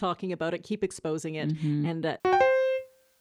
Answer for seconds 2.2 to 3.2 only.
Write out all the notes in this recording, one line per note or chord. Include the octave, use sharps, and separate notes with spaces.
F#4
G5
C5